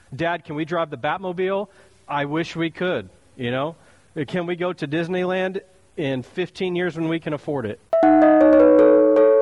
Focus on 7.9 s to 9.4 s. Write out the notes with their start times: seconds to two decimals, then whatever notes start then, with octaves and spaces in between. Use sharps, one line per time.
7.93 E5
8.03 D#4 F#5
8.22 D#5
8.41 D#4 C#5
8.53 C#5
8.60 B4
8.79 A4 C#5
9.16 A4 C#5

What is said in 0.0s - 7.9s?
Dad, can we drive the Batmobile? I wish we could, you know. Can we go to Disneyland in 15 years when we can afford it?